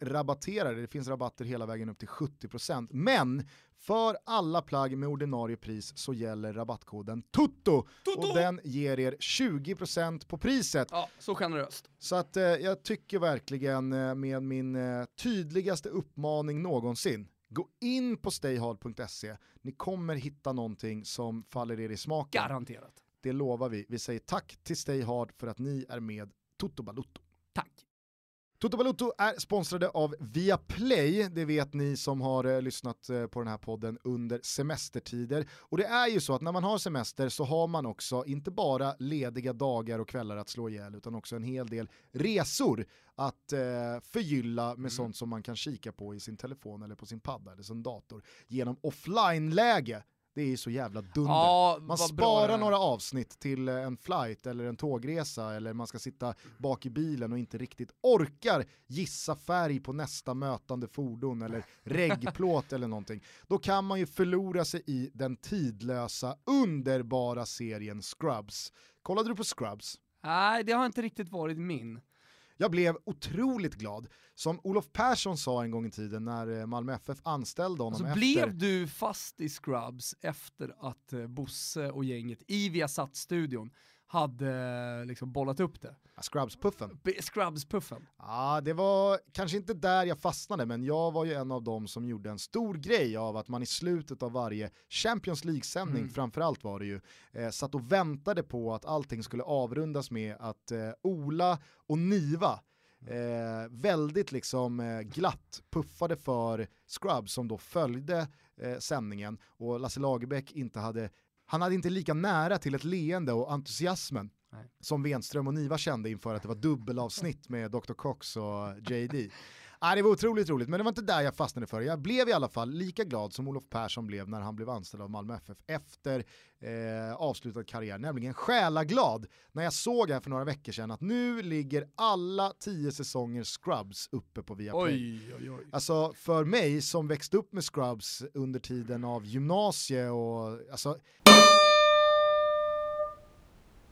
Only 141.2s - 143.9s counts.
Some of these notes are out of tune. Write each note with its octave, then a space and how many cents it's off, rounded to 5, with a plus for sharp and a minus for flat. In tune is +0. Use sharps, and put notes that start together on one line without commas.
D5 +40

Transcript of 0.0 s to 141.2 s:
rabatterade. Det finns rabatter hela vägen upp till 70%. Men för alla plagg med ordinarie pris så gäller rabattkoden TUTTO, Tutto! och den ger er 20% på priset. Ja, så generöst. Så att eh, jag tycker verkligen eh, med min eh, tydligaste uppmaning någonsin, Gå in på stayhard.se, ni kommer hitta någonting som faller er i smaken. Garanterat. Det lovar vi. Vi säger tack till Stayhard för att ni är med Toto Balutto. Tack. Toto Balutto är sponsrade av Viaplay, det vet ni som har eh, lyssnat eh, på den här podden under semestertider. Och det är ju så att när man har semester så har man också inte bara lediga dagar och kvällar att slå ihjäl utan också en hel del resor att eh, förgylla med mm. sånt som man kan kika på i sin telefon eller på sin padda eller sin dator genom offline-läge det är så jävla dunder. Ja, man sparar några avsnitt till eh, en flight eller en tågresa eller man ska sitta bak i bilen och inte riktigt orkar gissa färg på nästa mötande fordon eller reggplåt eller någonting. Då kan man ju förlora sig i den tidlösa, underbara serien Scrubs. Kollade du på Scrubs? Nej, det har inte riktigt varit min. Jag blev otroligt glad. Som Olof Persson sa en gång i tiden när eh, Malmö FF anställde honom Så efter... blev du fast i Scrubs efter att eh, Bosse och gänget i Viasat-studion hade liksom bollat upp det. Scrubs-puffen. Scrubs-puffen. Ja, det var kanske inte där jag fastnade, men jag var ju en av dem som gjorde en stor grej av att man i slutet av varje Champions League-sändning, mm. framförallt var det ju, eh, satt och väntade på att allting skulle avrundas med att eh, Ola och Niva Eh, väldigt liksom eh, glatt puffade för Scrubs som då följde eh, sändningen och Lasse Lagerbäck inte hade han hade inte lika nära till ett leende och entusiasmen Nej. som Wenström och Niva kände inför att det var dubbelavsnitt med Dr. Cox och JD. Ah, det var otroligt roligt, men det var inte där jag fastnade för. Jag blev i alla fall lika glad som Olof Persson blev när han blev anställd av Malmö FF efter eh, avslutad karriär, nämligen själaglad när jag såg här för några veckor sedan att nu ligger alla tio säsonger Scrubs uppe på Viaplay. Oj, oj, oj. Alltså för mig som växte upp med Scrubs under tiden av gymnasie och alltså